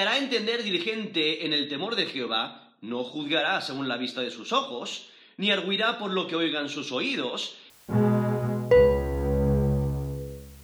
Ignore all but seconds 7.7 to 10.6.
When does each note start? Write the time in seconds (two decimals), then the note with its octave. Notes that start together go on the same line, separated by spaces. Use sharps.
7.89 B2 G#3
8.71 C#2 B4